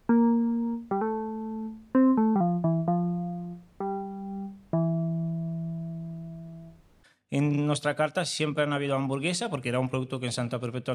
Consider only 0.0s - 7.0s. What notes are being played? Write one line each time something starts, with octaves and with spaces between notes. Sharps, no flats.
A#3
G3
A3
C4
A3
G3
F3
E3
F3
G3
E3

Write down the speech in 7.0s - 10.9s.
En nuestra carta siempre han habido hamburguesa porque era un producto que en Santa Perpetua